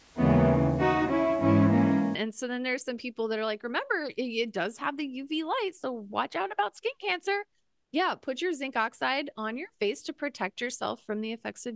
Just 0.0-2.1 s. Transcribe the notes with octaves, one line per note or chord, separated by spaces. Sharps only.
D#2 C#3 E3 G#3 B3
D#4 F#4
C#4 E4
G#2 E3 C#4 E4
A#3 C#4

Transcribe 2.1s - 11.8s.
And so then there's some people that are like, remember, it, it does have the UV light, so watch out about skin cancer. Yeah, put your zinc oxide on your face to protect yourself from the effects of